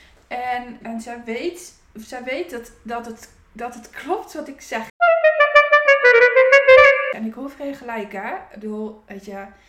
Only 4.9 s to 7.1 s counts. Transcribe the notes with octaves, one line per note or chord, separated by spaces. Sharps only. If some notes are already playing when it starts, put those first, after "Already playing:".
F5
E5
D#5
D5
D5
D5
C#5
B4
A#4
B4
C5
C#5
C5
D5
C#5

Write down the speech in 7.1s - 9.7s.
En ik hoef geen gelijk, hè. Ik bedoel, weet je,